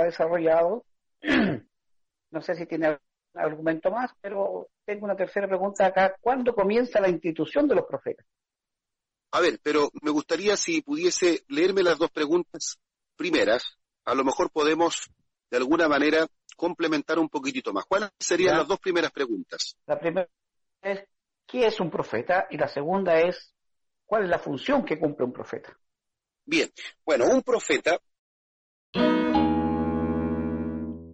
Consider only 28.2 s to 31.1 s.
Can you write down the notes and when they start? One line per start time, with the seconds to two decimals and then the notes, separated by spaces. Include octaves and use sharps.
28.95 F#3 A3 B3 D#4
29.35 E2 A#3 D#4 G#5